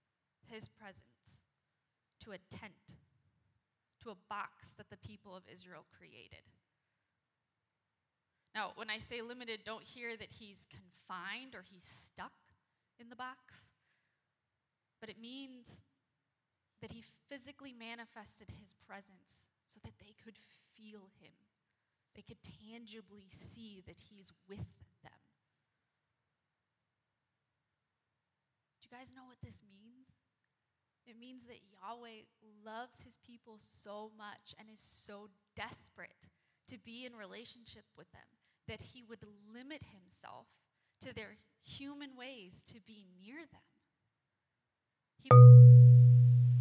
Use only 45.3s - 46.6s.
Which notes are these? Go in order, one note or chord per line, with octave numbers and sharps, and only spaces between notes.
B2